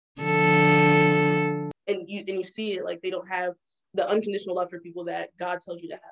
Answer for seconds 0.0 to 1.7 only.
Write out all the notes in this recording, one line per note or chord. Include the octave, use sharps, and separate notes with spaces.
D3 F3 A4